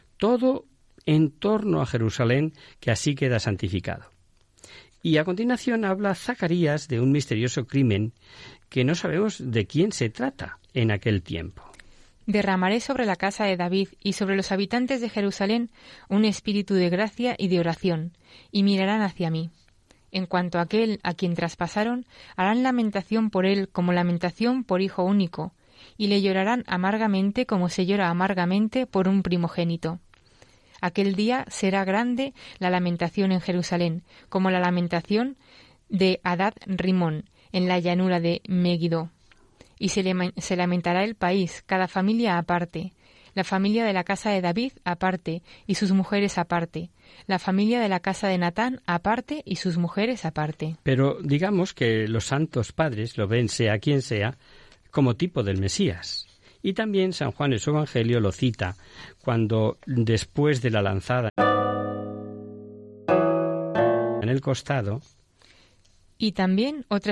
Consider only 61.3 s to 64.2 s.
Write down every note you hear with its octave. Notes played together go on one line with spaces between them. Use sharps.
G#2 B3 D5
E3 F#3 G#4
A#2 A3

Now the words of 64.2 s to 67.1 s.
en el costado, y también otra